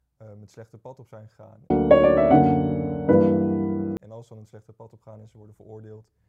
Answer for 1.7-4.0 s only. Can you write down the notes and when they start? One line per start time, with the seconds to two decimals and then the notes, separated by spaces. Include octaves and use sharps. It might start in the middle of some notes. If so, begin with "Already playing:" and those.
Already playing: D2 D3 F#3 A#3 F#5
1.91 C#5
2.03 D5
2.17 E5
2.30 F#2 D3 A#3 F#5
3.08 G2 E3 A#3 B4